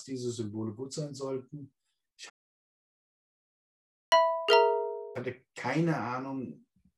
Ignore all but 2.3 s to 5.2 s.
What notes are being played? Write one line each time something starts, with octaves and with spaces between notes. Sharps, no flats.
E5 B5
G#4 A#4 E5 A#5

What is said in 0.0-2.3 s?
diese Symbole gut sein sollten. Ich